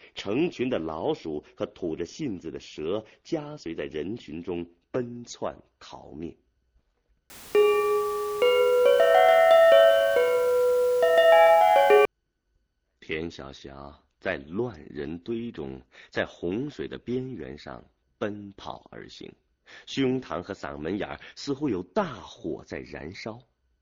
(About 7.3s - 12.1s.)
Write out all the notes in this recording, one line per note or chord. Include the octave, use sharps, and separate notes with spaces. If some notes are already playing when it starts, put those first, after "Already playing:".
G#4
B4
C#5
E5
F#5
E5
E5
C#5
B4
E5
E5
G#5
G#5
F#5
C#5
G#4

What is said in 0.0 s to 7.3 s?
成群的老鼠和吐着信子的蛇夹随在人群中奔窜逃命。